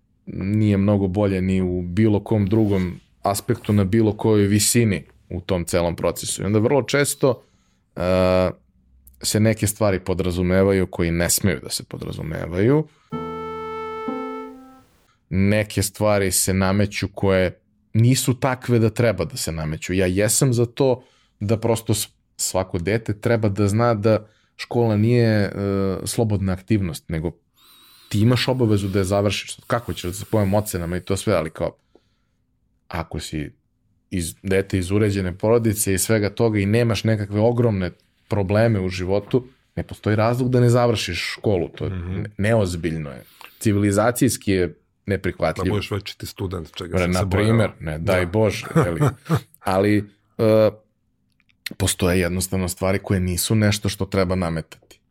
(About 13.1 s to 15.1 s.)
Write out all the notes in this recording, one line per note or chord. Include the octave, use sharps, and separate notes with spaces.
E2 A4
C4 B4